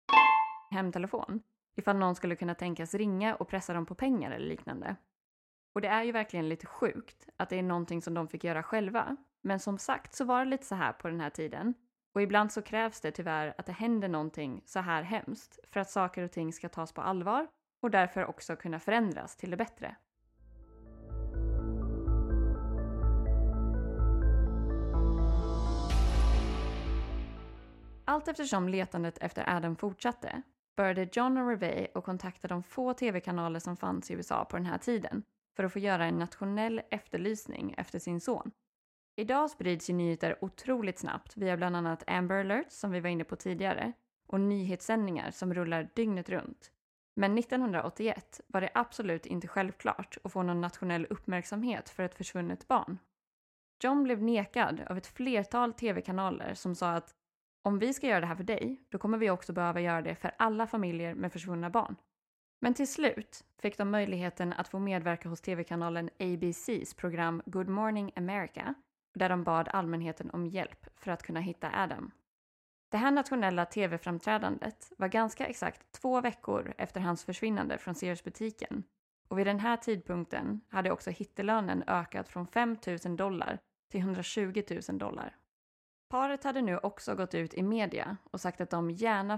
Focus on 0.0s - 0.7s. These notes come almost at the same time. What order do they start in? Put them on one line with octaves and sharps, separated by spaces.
C#6 A5 C6